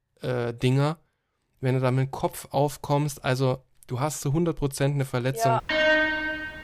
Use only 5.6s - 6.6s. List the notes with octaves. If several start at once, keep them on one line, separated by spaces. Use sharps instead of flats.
D#4